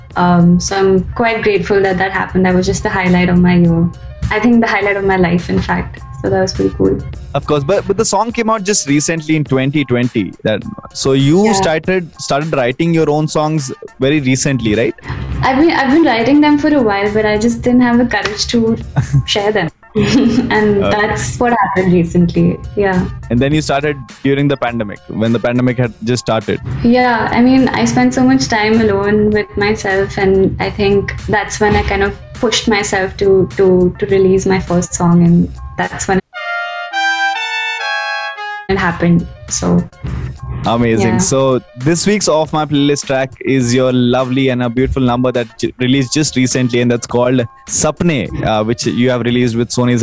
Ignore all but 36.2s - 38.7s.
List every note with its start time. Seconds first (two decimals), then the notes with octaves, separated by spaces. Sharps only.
36.35 D5 D#5 F5
36.92 E4 G5
37.35 A#4 F#5 A5
37.79 C#5 E5 G5 G#5
38.35 G#4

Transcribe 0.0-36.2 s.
Um, so I'm quite grateful that that happened. That was just the highlight of my year. I think the highlight of my life, in fact. So that was pretty cool. Of course, but but the song came out just recently in 2020. That so you Yeah. started started writing your own songs very recently, right? I've been I've been writing them for a while, but I just didn't have the courage to share them. and that's what happened recently. Yeah. And then you started during the pandemic when the pandemic had just started. Yeah. I mean, I spent so much time alone with myself, and I think that's when I kind of pushed myself to to to release my first song, and that's when